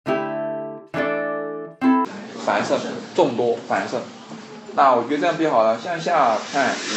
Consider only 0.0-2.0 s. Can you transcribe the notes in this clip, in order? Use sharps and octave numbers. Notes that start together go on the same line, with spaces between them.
D3 A3 E4 G4
E3 A3 D4 A4 D5
C4 E4 A4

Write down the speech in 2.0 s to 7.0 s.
繁盛，众多，繁盛。那我觉得这样比较好了，向下看